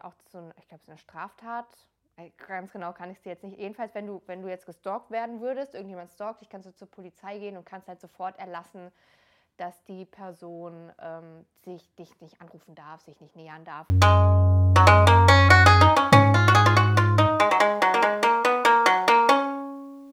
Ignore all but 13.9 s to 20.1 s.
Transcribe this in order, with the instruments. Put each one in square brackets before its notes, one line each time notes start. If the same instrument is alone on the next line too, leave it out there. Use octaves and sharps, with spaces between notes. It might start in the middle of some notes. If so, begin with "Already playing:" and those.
Already playing: [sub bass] F#2
[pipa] G#3
F#3
G#3
A#3
C#4
F#4
G#4
D#4
C#4
[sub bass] G#2 [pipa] C#4
[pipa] F4
F#4
G#4
F4
F#4
F4
D#4
G#3
F#3
G#3
F#3
A#3
G#3
A#3
B3
A#3
F#3
A#3
C#4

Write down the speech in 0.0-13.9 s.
auch ein, ich glaube, so eine Straftat. Ganz genau kann ich es dir jetzt nicht. Jedenfalls, wenn du, wenn du jetzt gestalkt werden würdest, irgendjemand stalkt dich, kannst du zur Polizei gehen und kannst halt sofort erlassen, dass die Person ähm, sich dich nicht anrufen darf, sich nicht nähern darf.